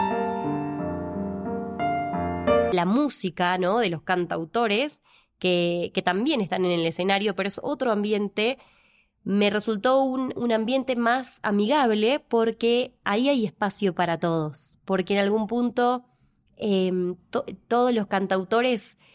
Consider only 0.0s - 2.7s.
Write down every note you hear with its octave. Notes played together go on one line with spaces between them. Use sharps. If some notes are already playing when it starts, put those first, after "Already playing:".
Already playing: G3 A5 A#5
A#3
D3
F2
G3
A#3
D3 F5
F2
A#3 D5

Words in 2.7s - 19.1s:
la música, ¿no? De los cantautores, que, también están en el escenario, pero es otro ambiente me resultó un, ambiente más amigable porque ahí hay espacio para todos, porque en algún punto em, todos los cantautores